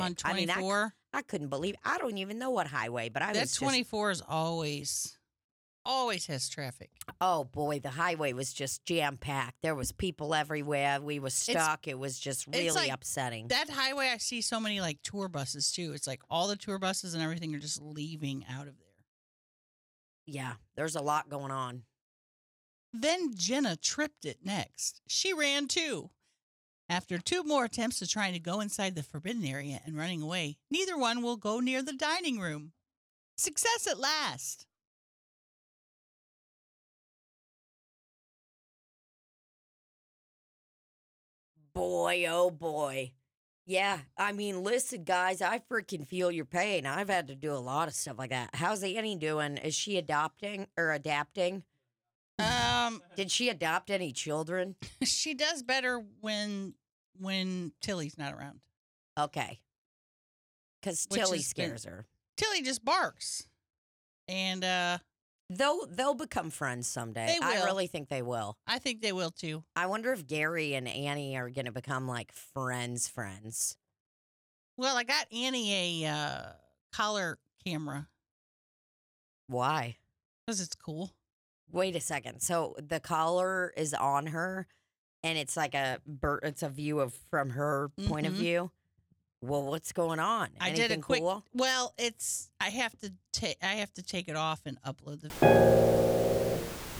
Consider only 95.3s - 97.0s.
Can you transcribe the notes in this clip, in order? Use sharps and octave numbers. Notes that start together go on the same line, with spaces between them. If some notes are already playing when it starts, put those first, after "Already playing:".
A#1 D#2 G#5